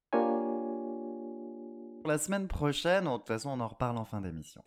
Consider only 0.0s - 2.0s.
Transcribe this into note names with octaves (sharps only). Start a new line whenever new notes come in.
A#3 D4 F4 G4 C#5 G#5